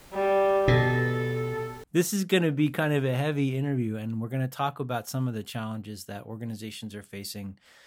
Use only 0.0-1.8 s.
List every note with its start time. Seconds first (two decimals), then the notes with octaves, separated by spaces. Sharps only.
0.13 G3
0.68 B2 A4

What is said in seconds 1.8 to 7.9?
This is going to be kind of a heavy interview, and we're going to talk about some of the challenges that organizations are facing